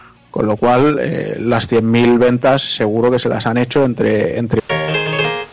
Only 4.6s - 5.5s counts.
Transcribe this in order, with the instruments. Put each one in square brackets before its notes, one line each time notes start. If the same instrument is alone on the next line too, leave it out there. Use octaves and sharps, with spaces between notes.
[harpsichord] D#2 A#4 C#5
D#3
G#4 C5
D#3
C#5
G#4 C5
A#3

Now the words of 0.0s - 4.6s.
Con lo cual, eh, las 100.000 ventas seguro que se las han hecho entre, entre